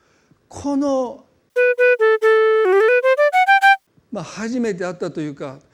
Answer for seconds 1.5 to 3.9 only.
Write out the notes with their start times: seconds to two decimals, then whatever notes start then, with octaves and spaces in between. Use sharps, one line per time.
1.56 B4
1.78 B4
1.99 A4
2.22 A4
2.65 F#4
2.73 G4
2.80 A4
2.88 B4
3.03 C5
3.18 D5
3.33 F#5
3.47 G5
3.62 G5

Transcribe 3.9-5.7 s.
まあ、初めて会ったというか